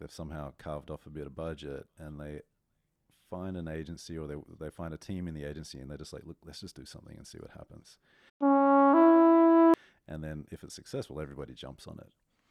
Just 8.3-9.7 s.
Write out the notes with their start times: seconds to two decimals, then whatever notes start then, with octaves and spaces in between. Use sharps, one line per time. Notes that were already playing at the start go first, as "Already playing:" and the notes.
8.42 C#4
8.94 E4